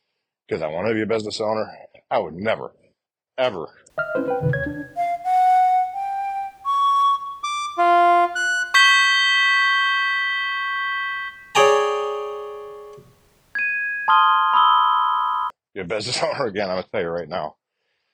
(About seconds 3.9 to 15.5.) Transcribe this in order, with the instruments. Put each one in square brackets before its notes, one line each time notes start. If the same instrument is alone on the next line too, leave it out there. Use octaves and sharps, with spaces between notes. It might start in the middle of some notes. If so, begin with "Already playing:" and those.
[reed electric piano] D#5 E5 F6
C4 C#4 E4 B4 C5
B4 G5
C#2 F#2 C3 D#3 B4
D#2 C#5 G#6
D4
[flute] F5
F#5
G5
C#6
[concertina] D6
F4
F#6
[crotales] C#6 G6 B6 G7
[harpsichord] G#4 C#5 D5 G5 G#5 A#5
[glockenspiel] G#6 D#7
A5 C6 D#6 F6 G7
B5 D#6 E6 G7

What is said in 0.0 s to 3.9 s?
because I want to be a business owner. I would never, ever